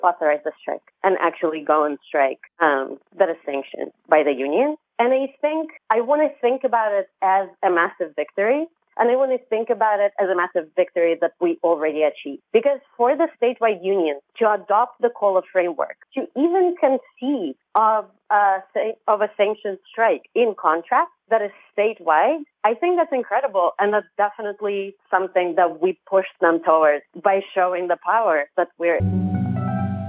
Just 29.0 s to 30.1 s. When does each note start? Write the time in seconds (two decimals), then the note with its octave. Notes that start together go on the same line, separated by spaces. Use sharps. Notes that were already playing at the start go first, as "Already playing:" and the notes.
Already playing: G2 F#3 F#5
29.13 F#3
29.34 B2 F#5
29.46 F#5
29.56 G3 E5
29.68 G5
29.79 G2 G5